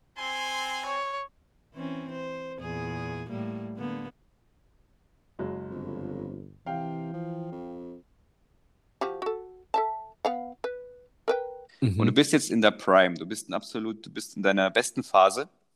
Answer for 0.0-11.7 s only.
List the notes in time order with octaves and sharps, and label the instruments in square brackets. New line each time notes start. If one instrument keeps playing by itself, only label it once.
[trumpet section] C4 G#5 [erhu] C6
[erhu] C#5
[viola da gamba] E3 C4 C#4
C5
E2 A#2 G#4
A2 G3 A#3
D3 A#3 B3
[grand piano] F#1 F#3 G#3
[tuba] G1 [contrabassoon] F2
[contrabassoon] C3 [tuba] E3 [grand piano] F5 G5
[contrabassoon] F3
F2
[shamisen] F3 F#4 G4
F#4 A4
A4 E5 A5
B3 F5 F#5
B4
A#4 B4 G5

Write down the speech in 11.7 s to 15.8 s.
Mhm. Und du bist jetzt in der Prime, du bist ein absolut, du bist in deiner besten Phase.